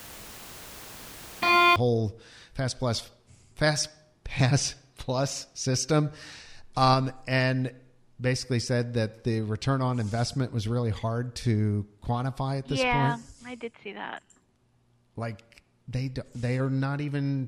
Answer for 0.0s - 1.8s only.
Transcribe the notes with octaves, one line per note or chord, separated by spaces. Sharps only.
F4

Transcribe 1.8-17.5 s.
whole fast plus fast pass plus system um, and basically said that the return on investment was really hard to quantify at this yeah, point I did see that. like they they are not even